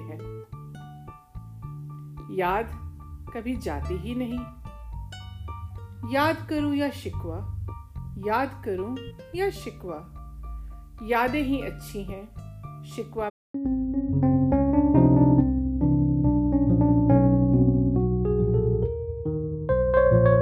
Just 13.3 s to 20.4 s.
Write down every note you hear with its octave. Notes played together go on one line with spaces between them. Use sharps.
C#4
G#1 C4
C#4
F#2 C#3
C4
C#2 C#4
D4
C3 F3 D#4
D4
C2 C4
C3 E3 D4
B1 D4
C#4
A#2 F3
D4
B1 C#4
B2 C4
B1 F#4
G#4
A#2 F3
A4
D#2 A#4
D#3
B1 C5
C5
C#5
A#2 F3
C#5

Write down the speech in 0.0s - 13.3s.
हैं। याद कभी जाती ही नहीं। याद करूँ या शिकवा, याद करूँ या शिकवा, यादें ही अच्छी हैं, शिकवा